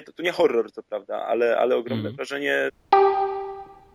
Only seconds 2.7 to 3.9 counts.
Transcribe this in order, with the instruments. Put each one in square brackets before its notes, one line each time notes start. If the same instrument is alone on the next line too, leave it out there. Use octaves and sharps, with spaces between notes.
[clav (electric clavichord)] G4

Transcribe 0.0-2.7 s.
to, to nie horror co prawda, ale, ale ogromne mm. wrażenie